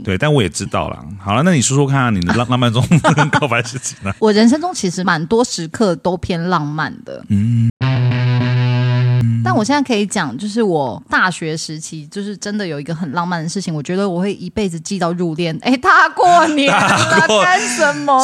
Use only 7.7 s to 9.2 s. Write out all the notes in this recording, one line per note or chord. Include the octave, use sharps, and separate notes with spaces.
C3
B2
B2
B2